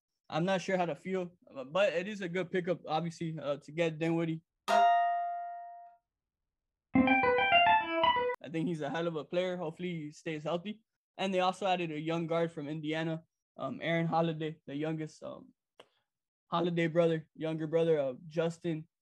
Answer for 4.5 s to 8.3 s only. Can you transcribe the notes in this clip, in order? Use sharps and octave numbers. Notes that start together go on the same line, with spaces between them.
F5 A#5 D#6
C4
G5
B4
G5
F5
A5
E4
B5
B4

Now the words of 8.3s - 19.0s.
I think he's a hell of a player. Hopefully he stays healthy. And they also added a young guard from Indiana, um, Aaron Holiday, the youngest um, Holiday brother, younger brother of Justin